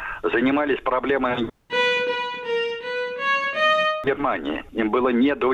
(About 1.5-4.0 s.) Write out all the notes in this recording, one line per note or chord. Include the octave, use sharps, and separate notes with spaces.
B4
B4
A#4
B4
C#5
D#5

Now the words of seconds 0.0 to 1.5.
занимались проблемами